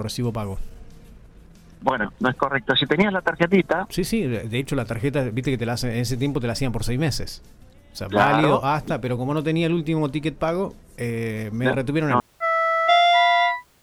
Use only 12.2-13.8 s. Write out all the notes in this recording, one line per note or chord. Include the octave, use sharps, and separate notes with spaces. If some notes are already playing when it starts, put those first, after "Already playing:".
E5
F5
B5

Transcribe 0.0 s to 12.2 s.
recibo pago. Bueno, no es correcto. Si tenías la tarjetita, Sí, sí, de hecho la tarjeta, viste que te la hacen, en ese tiempo te la hacían por seis meses. O sea, Claro. válido hasta, pero como no tenía el último ticket pago, eh, me No, retuvieron no,